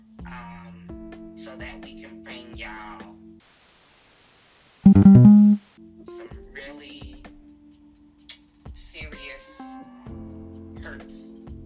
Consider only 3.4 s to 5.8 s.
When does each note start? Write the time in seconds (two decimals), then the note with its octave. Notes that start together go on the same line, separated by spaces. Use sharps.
4.86 G3
4.95 G2
5.05 G3
5.15 B2
5.25 G#3